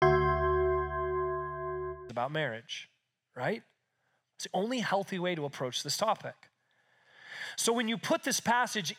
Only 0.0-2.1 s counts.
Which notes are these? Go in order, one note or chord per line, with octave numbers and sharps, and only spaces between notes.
D2 F#4 E5 C6 G6 G#6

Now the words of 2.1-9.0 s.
about marriage, right? It's the only healthy way to approach this topic. So when you put this passage